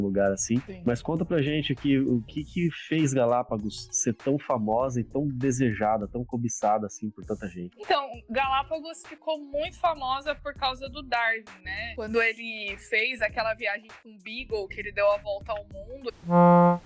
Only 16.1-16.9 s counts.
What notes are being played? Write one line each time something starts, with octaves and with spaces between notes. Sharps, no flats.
F3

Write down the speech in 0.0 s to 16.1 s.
lugar assim. Sim. Mas conta pra gente aqui o que, que fez Galápagos ser tão famosa e tão desejada, tão cobiçada assim por tanta gente. Então, Galápagos ficou muito famosa por causa do Darwin, né? Quando ele fez aquela viagem com o Beagle, que ele deu a volta ao mundo,